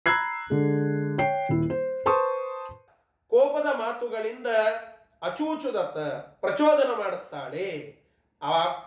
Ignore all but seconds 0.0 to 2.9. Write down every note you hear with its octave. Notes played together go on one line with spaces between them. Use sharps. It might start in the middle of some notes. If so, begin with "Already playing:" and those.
A#5 B5 E6 F#6 G#6 C7
D3 G#3
C#5 G5 C7
D#1 E4
C5
B4 C5 A5 C6 C#6 D#6